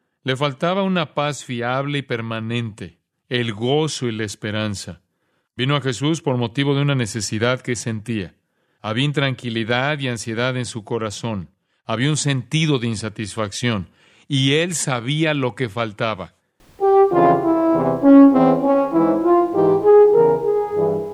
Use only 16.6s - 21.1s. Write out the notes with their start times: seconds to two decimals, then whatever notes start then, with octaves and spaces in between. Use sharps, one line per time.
16.82 G4
17.12 F2 C#3 E3 F4
17.43 E4
17.73 E2 C3 E3
18.03 C#4
18.32 E2 E3 C4
18.63 C#4
18.93 G#2 E3 E4
19.23 F4
19.53 G#2 E3 G4
19.83 G#4
20.14 E2 C#3 E3 A#4
20.44 G#4
20.74 G2 E3